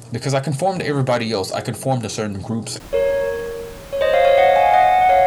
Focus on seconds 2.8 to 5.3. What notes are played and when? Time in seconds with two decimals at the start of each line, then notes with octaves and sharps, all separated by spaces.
2.93 A#4 C#5
3.93 C#5
4.01 C5 D#5
4.13 C#5 F5
4.25 C#5 F5
4.38 D#5 F#5
4.56 F5 G#5
4.73 D#5 F#5
5.01 F#5
5.09 C#5 F5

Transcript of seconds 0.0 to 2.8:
Because I conform to everybody else. I conform to certain groups.